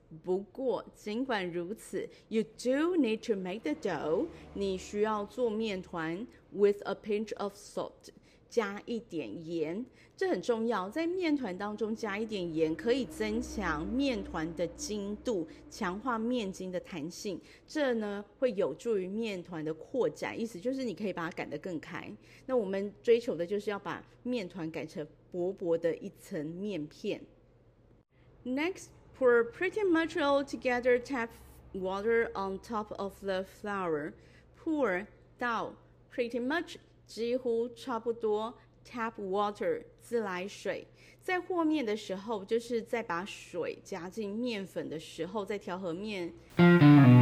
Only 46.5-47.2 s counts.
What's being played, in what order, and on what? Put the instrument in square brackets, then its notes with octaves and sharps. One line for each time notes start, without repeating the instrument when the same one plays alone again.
[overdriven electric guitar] F3
D3
C#3
B2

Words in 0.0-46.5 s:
不过，尽管如此，you do need to make the dough。你需要做面团，with a pinch of salt，加一点盐，这很重要。在面团当中加一点盐，可以增强面团的筋度，强化面筋的弹性。这呢，会有助于面团的扩展，意思就是你可以把它擀得更开。那我们追求的就是要把面团擀成薄薄的一层面片。Next. Pour pretty much all together tap water on top of the flour. Pour 倒 pretty much 几乎差不多 tap water 自来水。在和面的时候，就是在把水加进面粉的时候，在调和面